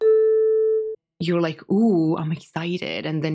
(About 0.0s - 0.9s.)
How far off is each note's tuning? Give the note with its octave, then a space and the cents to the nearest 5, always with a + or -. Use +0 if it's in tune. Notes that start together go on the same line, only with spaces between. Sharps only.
A4 -5